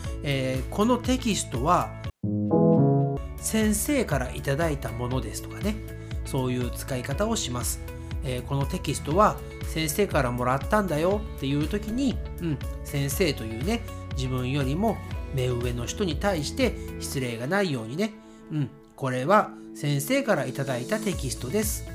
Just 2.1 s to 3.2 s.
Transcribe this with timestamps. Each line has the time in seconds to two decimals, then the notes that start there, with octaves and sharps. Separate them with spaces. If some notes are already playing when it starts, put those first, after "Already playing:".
2.23 G#2
2.50 E3 G#3 B3
2.77 C#3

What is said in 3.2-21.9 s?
先生からいただいたものですとかね、そういう使い方をします。えー、このテキストは先生からもらったんだよっていう時に、うん、先生というね、自分よりも目上の人に対して失礼がないようにね、うん、これは先生からいただいたテキストです。